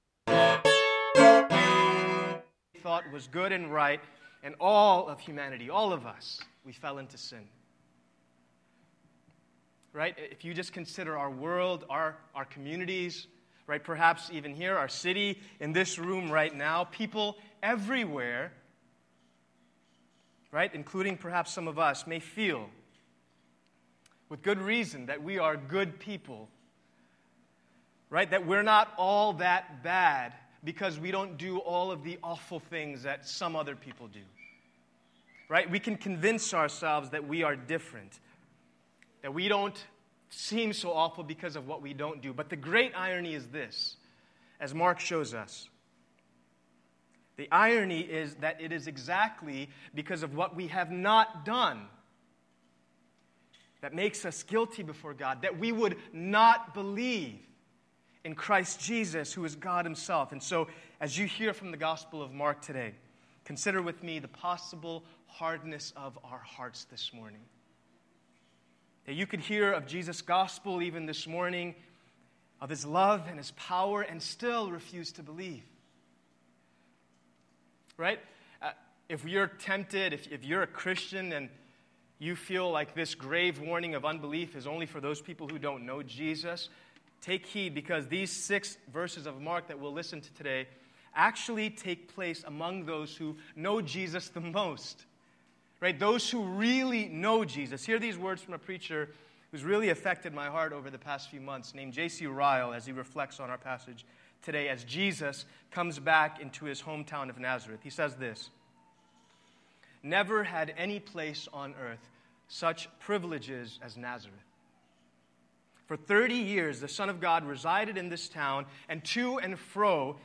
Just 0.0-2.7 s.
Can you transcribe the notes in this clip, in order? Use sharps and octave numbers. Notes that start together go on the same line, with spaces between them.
A2 C3 E3
A4 C#5
A3 C#4 C5
E3 F#3 B3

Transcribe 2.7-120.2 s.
thought was good and right, and all of humanity, all of us, we fell into sin right? If you just consider our world, our, our communities, right? Perhaps even here, our city, in this room right now, people everywhere, right? Including perhaps some of us, may feel with good reason that we are good people, right? That we're not all that bad because we don't do all of the awful things that some other people do. Right? We can convince ourselves that we are different that we don't seem so awful because of what we don't do. But the great irony is this, as Mark shows us. The irony is that it is exactly because of what we have not done that makes us guilty before God, that we would not believe in Christ Jesus, who is God Himself. And so, as you hear from the Gospel of Mark today, consider with me the possible hardness of our hearts this morning. That you could hear of Jesus' gospel even this morning, of his love and his power, and still refuse to believe. Right? Uh, if you're tempted, if, if you're a Christian and you feel like this grave warning of unbelief is only for those people who don't know Jesus, take heed because these six verses of Mark that we'll listen to today actually take place among those who know Jesus the most right? Those who really know Jesus. Hear these words from a preacher who's really affected my heart over the past few months, named J.C. Ryle, as he reflects on our passage today as Jesus comes back into his hometown of Nazareth. He says this Never had any place on earth such privileges as Nazareth. For 30 years, the Son of God resided in this town and to and fro